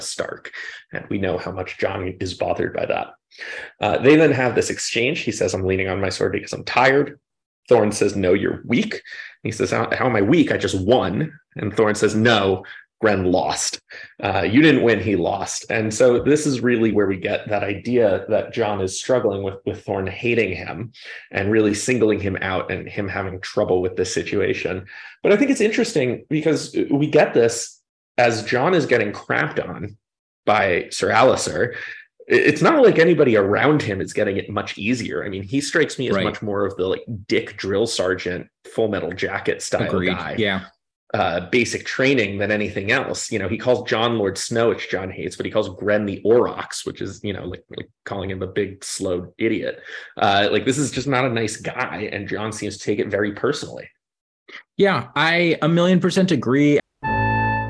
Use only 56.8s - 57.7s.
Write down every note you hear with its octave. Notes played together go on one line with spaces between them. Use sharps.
A1 A5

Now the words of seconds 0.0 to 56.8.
Stark. And we know how much Jon is bothered by that. Uh, they then have this exchange. He says, "I'm leaning on my sword because I'm tired." Thorne says, No, you're weak. He says, how, how, am I weak? I just won. And Thorne says, No, Grenn lost. Uh, you didn't win, he lost. And so this is really where we get that idea that Jon is struggling with, with Thorne hating him and really singling him out and him having trouble with this situation. But I think it's interesting because we get this as Jon is getting crapped on by Sir Alliser it's not like anybody around him is getting it much easier. I mean, he strikes me as right. much more of the like Dick drill sergeant, full metal jacket style Agreed. guy. Yeah. Uh, basic training than anything else. You know, he calls Jon Lord Snow, which Jon hates, but he calls Grenn the Aurochs, which is, you know, like, like calling him a big, slow idiot. Uh, like, this is just not a nice guy. And Jon seems to take it very personally. Yeah, I a million percent agree.